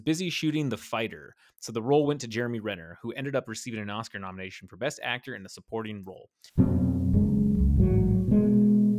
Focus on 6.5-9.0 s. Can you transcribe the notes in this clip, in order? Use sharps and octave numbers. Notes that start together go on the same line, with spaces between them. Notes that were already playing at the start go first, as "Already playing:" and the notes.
F2 B2 F#3 C4
F#1 F#2 F#3 G#3
C#2
A1 G#2 F#3
B2 G#3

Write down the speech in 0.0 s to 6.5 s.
busy shooting The Fighter, so the role went to Jeremy Renner, who ended up receiving an Oscar nomination for Best Actor in a Supporting Role.